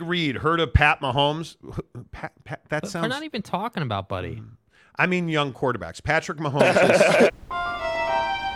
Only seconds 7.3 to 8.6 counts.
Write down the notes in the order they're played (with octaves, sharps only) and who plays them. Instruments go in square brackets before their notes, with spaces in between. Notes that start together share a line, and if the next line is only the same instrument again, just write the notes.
[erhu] F5 [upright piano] C6
[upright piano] D6
[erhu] E5 [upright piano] A#5
[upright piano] A#5
[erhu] G5 [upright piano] A#5